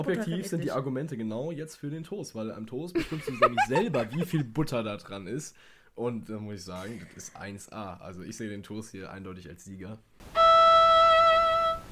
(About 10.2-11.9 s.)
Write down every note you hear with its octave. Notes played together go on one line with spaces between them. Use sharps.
E5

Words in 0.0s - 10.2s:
objektiv sind die Argumente genau jetzt für den Toast, weil am Toast bestimmst du nämlich selber, wie viel Butter da dran ist. Und da muss ich sagen, das ist 1A. Also ich sehe den Toast hier eindeutig als Sieger.